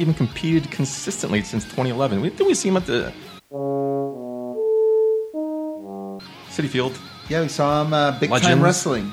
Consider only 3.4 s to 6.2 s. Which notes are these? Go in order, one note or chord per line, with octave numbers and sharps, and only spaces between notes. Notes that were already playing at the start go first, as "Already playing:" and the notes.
C#3
B2
A4
D#4
G2